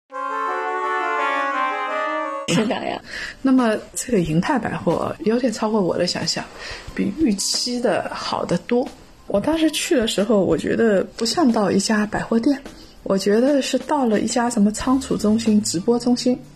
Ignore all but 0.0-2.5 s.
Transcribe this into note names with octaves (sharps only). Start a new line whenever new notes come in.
C#4 C5
A4
D4 F#4
F#4
D4 A4
F4
C#4 D5
D4
C4 C5
G#4
D4 D#5
D#4
C#5